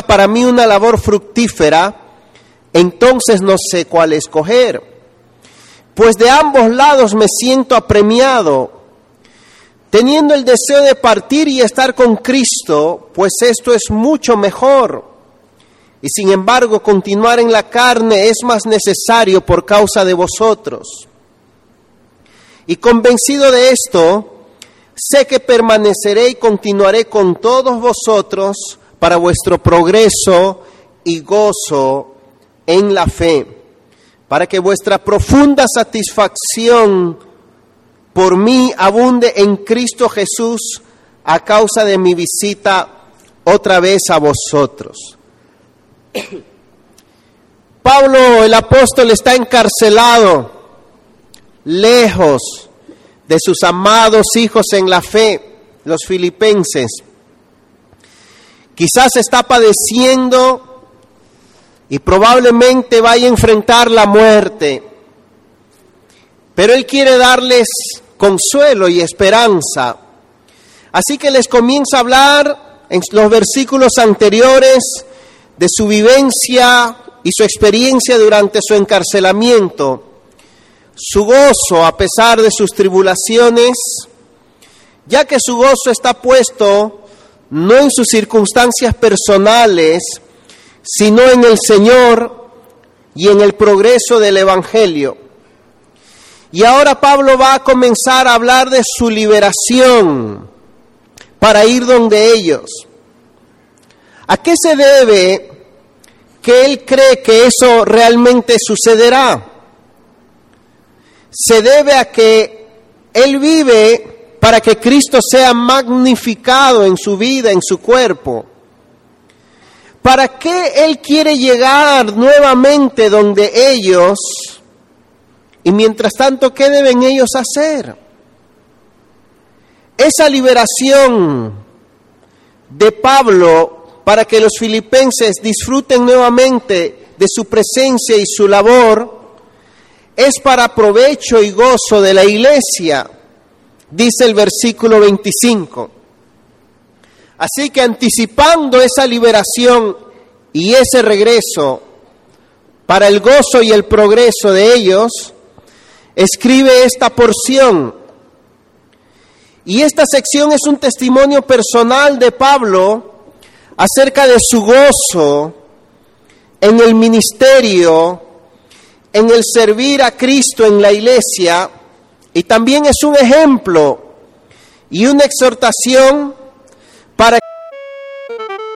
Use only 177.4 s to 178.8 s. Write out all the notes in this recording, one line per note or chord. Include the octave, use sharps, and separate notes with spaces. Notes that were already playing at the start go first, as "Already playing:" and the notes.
Already playing: E5
C#5
A#4
A4
G4
A4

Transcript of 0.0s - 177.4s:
para mí una labor fructífera, entonces no sé cuál escoger pues de ambos lados me siento apremiado, teniendo el deseo de partir y estar con Cristo, pues esto es mucho mejor. Y sin embargo, continuar en la carne es más necesario por causa de vosotros. Y convencido de esto, sé que permaneceré y continuaré con todos vosotros para vuestro progreso y gozo en la fe para que vuestra profunda satisfacción por mí abunde en Cristo Jesús a causa de mi visita otra vez a vosotros. Pablo el apóstol está encarcelado, lejos de sus amados hijos en la fe, los filipenses. Quizás está padeciendo y probablemente vaya a enfrentar la muerte. Pero Él quiere darles consuelo y esperanza. Así que les comienza a hablar en los versículos anteriores de su vivencia y su experiencia durante su encarcelamiento, su gozo a pesar de sus tribulaciones, ya que su gozo está puesto no en sus circunstancias personales, sino en el Señor y en el progreso del Evangelio. Y ahora Pablo va a comenzar a hablar de su liberación para ir donde ellos. ¿A qué se debe que él cree que eso realmente sucederá? Se debe a que él vive para que Cristo sea magnificado en su vida, en su cuerpo. ¿Para qué Él quiere llegar nuevamente donde ellos? Y mientras tanto, ¿qué deben ellos hacer? Esa liberación de Pablo para que los filipenses disfruten nuevamente de su presencia y su labor es para provecho y gozo de la iglesia, dice el versículo 25. Así que anticipando esa liberación y ese regreso para el gozo y el progreso de ellos, escribe esta porción. Y esta sección es un testimonio personal de Pablo acerca de su gozo en el ministerio, en el servir a Cristo en la iglesia, y también es un ejemplo y una exhortación para